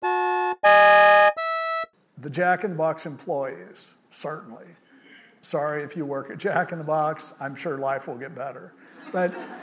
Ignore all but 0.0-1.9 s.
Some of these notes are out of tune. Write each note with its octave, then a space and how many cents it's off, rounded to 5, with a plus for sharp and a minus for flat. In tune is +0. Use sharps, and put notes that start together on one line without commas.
F#4 -35 A5 -30
D#5 -25 G#5 +0
E5 -15 E6 -10